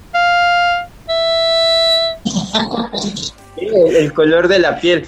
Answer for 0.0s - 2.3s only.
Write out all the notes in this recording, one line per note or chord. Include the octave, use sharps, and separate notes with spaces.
F5
E5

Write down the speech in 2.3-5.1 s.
el, color de la piel.